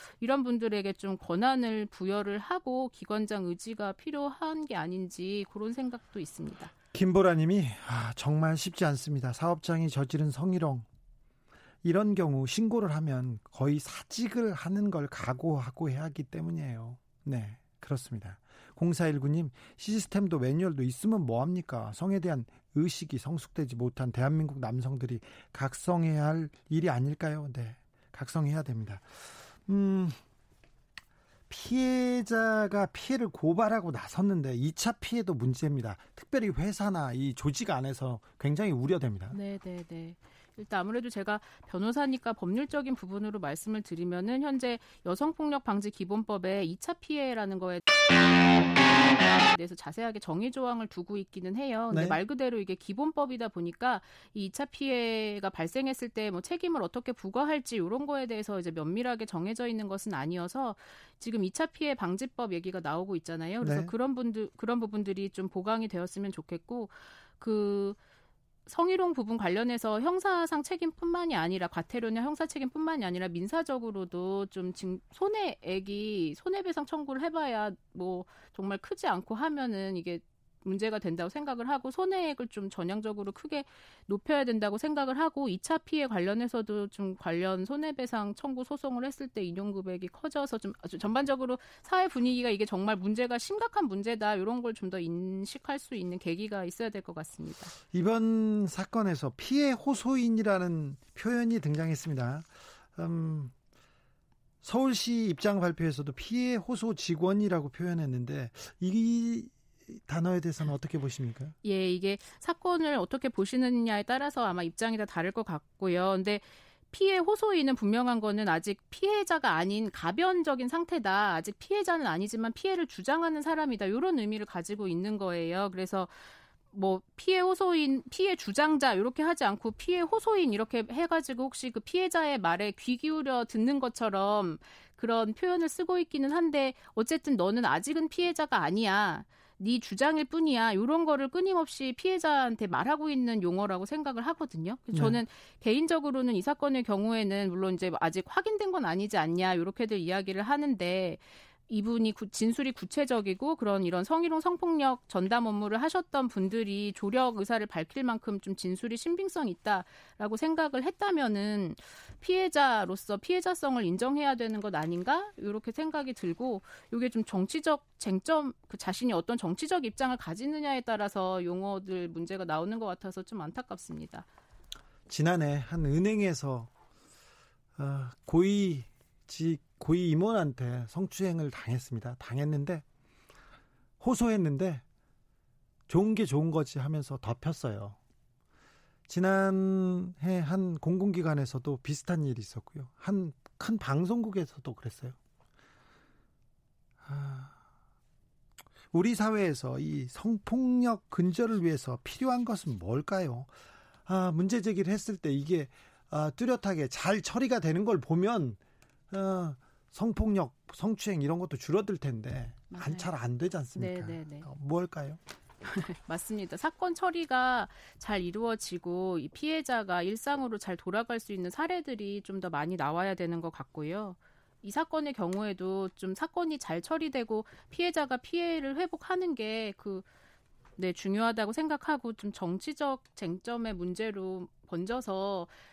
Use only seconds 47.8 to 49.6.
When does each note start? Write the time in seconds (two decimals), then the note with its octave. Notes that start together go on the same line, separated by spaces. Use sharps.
47.89 D5
48.10 F2
48.77 C3 C#4
49.21 F#2
49.40 G#4 A4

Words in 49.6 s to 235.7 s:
대해서 자세하게 정의 조항을 두고 있기는 해요. 근데 네. 말 그대로 이게 기본법이다 보니까 이 2차 피해가 발생했을 때 뭐 책임을 어떻게 부과할지 이런 거에 대해서 이제 면밀하게 정해져 있는 것은 아니어서 지금 2차 피해 방지법 얘기가 나오고 있잖아요. 그래서 네. 그런 분들 그런 부분들이 좀 보강이 되었으면 좋겠고 그 성희롱 부분 관련해서 형사상 책임뿐만이 아니라 과태료나 형사 책임뿐만이 아니라 민사적으로도 좀 손해액이 손해배상 청구를 해봐야 뭐 정말 크지 않고 하면은 이게 문제가 된다고 생각을 하고 손해액을 좀 전향적으로 크게 높여야 된다고 생각을 하고 2차 피해 관련해서도 좀 관련 손해배상 청구 소송을 했을 때 인용 금액이 커져서 좀 전반적으로 사회 분위기가 이게 정말 문제가 심각한 문제다 이런 걸 좀 더 인식할 수 있는 계기가 있어야 될 것 같습니다. 이번 사건에서 피해 호소인이라는 표현이 등장했습니다. 음, 서울시 입장 발표에서도 피해 호소 직원이라고 표현했는데 이 단어에 대해서는 어떻게 보십니까? 예, 이게 사건을 어떻게 보시느냐에 따라서 아마 입장이 다 다를 것 같고요. 근데 피해 호소인은 분명한 거는 아직 피해자가 아닌 가변적인 상태다. 아직 피해자는 아니지만 피해를 주장하는 사람이다. 이런 의미를 가지고 있는 거예요. 그래서 뭐 피해 호소인, 피해 주장자 이렇게 하지 않고 피해 호소인 이렇게 해가지고 혹시 그 피해자의 말에 귀 기울여 듣는 것처럼 그런 표현을 쓰고 있기는 한데 어쨌든 너는 아직은 피해자가 아니야. 네 주장일 뿐이야. 이런 거를 끊임없이 피해자한테 말하고 있는 용어라고 생각을 하거든요. 네. 저는 네. 개인적으로는 이 사건의 경우에는 물론 이제 아직 확인된 건 아니지 않냐 이렇게들 이야기를 하는데 이분이 구, 진술이 구체적이고 그런 이런 성희롱 성폭력 전담 업무를 하셨던 분들이 조력 의사를 밝힐 만큼 좀 진술이 신빙성 있다라고 생각을 했다면은 피해자로서 피해자성을 인정해야 되는 것 아닌가 이렇게 생각이 들고 이게 좀 정치적 쟁점 그 자신이 어떤 정치적 입장을 가지느냐에 따라서 용어들 문제가 나오는 것 같아서 좀 안타깝습니다. 지난해 한 은행에서 어, 고위직 고위 임원한테 성추행을 당했습니다. 당했는데 호소했는데 좋은 게 좋은 거지 하면서 덮였어요. 지난해 한 공공기관에서도 비슷한 일이 있었고요. 한 큰 방송국에서도 그랬어요. 아, 우리 사회에서 이 성폭력 근절을 위해서 필요한 것은 뭘까요? 아, 문제 제기를 했을 때 이게 아, 뚜렷하게 잘 처리가 되는 걸 보면 어, 성폭력, 성추행 이런 것도 줄어들 텐데 안 잘 안 되지 않습니까? 네네네. 네, 네. 어, 뭘까요? 맞습니다. 사건 처리가 잘 이루어지고 이 피해자가 일상으로 잘 돌아갈 수 있는 사례들이 좀 더 많이 나와야 되는 것 같고요. 이 사건의 경우에도 좀 사건이 잘 처리되고 피해자가 피해를 회복하는 게그 네, 중요하다고 생각하고 좀 정치적 쟁점의 문제로 번져서